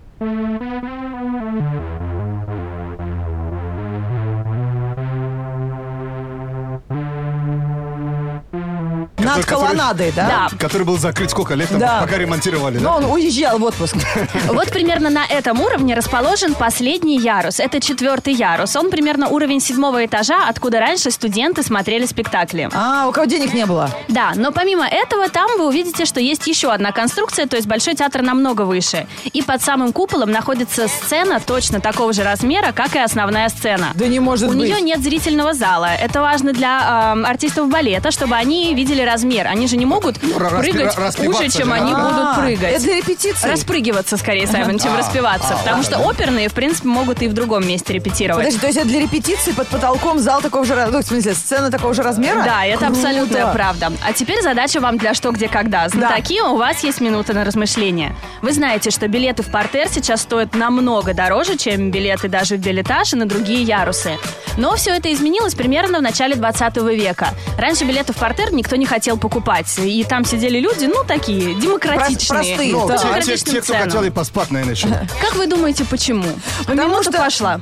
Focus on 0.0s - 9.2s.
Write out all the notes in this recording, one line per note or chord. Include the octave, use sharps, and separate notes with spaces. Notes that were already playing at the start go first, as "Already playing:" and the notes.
A3
B3
B3
C4
B3
A3
D3
E2
F2
G#2
G#2
F2
F2
E2
F2
G#2
B2
A2
A2
B2
C3
C3
D3
F3
E3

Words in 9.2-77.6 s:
Над который- колоннадой, да? Да. Который был закрыт сколько лет, там, Да. пока ремонтировали, Но да? он уезжал в отпуск. Вот примерно на этом уровне расположен последний ярус. Это четвертый ярус. Он примерно уровень седьмого этажа, откуда раньше студенты смотрели спектакли. А, у кого денег не было? Да, но помимо этого там вы увидите, что есть еще одна конструкция, то есть Большой театр намного выше. И под самым куполом находится сцена точно такого же размера, как и основная сцена. Да не может У быть. нее нет зрительного зала. Это важно для эм, артистов балета, чтобы они видели размер. Они же не могут распи- прыгать уже, чем же. они А, будут прыгать. Это для репетиции. Распрыгиваться скорее, Саймон, чем А, распеваться. а, потому что оперные, в принципе, могут и в другом месте репетировать. Подожди, то есть это для репетиции под потолком зал такого же размера, ну, в смысле, сцена такого же размера? Да, это Круто. абсолютная правда. А теперь задача вам для что, где, когда. Знатоки, у вас есть минута на размышление. Вы знаете, что билеты в портер сейчас стоят намного дороже, чем билеты даже в билетаж и на другие ярусы. Но все это изменилось примерно в начале 20 века. Раньше билеты в портер никто не хотел покупать. И там сидели люди, ну, такие, демократичные. простые, Ну, да. те, те- те, кто ценам. хотел и поспать, наверное, еще. Как вы думаете, почему? Потому что, пошла.